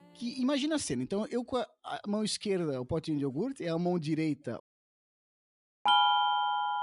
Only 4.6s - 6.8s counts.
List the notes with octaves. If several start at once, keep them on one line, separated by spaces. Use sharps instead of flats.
G#5 B5 F6 G7